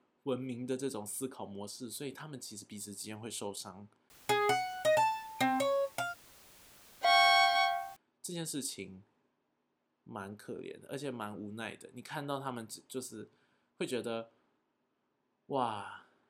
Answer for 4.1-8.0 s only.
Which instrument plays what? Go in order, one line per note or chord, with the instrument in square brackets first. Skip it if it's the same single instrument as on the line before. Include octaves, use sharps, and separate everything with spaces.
[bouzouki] G#4
F#5
D#5
A5
C4
C#5
F5
[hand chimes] F5 [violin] G5 C#6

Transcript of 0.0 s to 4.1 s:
文明的这种思考模式，所以他们其实彼此之间会受伤。